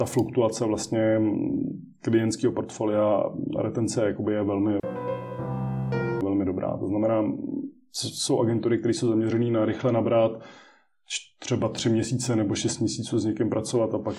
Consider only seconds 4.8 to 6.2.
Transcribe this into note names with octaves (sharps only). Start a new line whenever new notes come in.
B2 F#3 B3 D4 C5
B4
C5
C2 C3 E3 G3
A#2 F3 A3 C4 A#4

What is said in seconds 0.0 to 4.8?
fluktuace vlastně klientského portfolia retence je velmi,